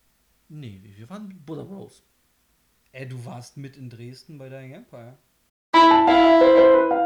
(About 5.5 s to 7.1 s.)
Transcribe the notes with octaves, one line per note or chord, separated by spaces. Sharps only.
E4 B5
A5
E4 F5
E5
C5
C5
B4
F5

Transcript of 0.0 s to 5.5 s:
Nee, wir waren Buddha Bros. Ey, du warst mit in Dresden bei Dying Empire.